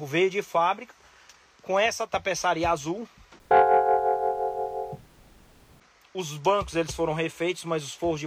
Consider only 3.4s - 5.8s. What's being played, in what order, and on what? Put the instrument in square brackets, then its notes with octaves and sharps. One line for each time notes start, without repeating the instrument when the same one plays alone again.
[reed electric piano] G4 A4 C5 F5 F#5 G#5